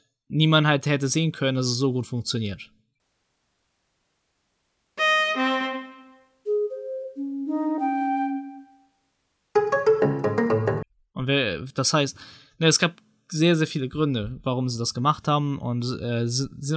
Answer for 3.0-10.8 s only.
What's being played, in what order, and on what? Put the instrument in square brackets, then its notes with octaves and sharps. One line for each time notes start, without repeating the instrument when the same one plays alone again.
[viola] D#5
C4
[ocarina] G#4
C5
C#4
[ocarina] D4 [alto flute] D#4
[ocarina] C#4 [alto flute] G5
[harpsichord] G#4
C#5
A4
C#2
G#2
A#3
A2
D#2